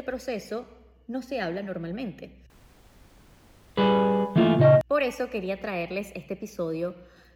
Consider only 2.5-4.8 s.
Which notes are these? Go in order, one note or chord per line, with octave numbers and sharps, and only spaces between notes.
G3 G#4 B4
E3 A3 A#3 F4
A#2 C#3 D#4 D#5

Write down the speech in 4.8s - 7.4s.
Por eso quería traerles este episodio